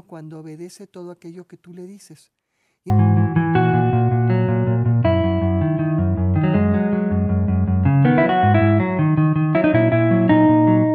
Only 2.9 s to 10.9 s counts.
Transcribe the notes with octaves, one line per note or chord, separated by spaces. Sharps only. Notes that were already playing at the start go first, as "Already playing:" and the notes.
Already playing: G#2 F#4
E3
E3
E3
A#2 F#4
A#2
A#2
A#2
F#3
A#2
A#2
A#2
F#2 E4
F#2
F#2
D#3
D#3
F#2
F#2
D#3
F#3
F#2 G#3
F#3
F#3
F#2
F#2
F#2
F#2
C#3
D#3 B3
E4
F#3
F#4
G#2
E4
G#2
F#3
D#3
D#3
D#3
F#3 E4
D#4
A#2 E4
A#2 E4
F#3
A#2 D#4
A#2
F#3